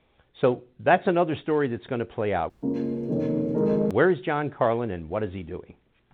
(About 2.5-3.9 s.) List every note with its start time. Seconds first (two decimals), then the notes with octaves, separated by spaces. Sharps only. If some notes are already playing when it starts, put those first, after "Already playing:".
2.62 C#2 C#3 A#3 F4
3.08 F1 F2 D#3 A#3 C#4
3.54 F2 D#3 G#3 D#4 A#4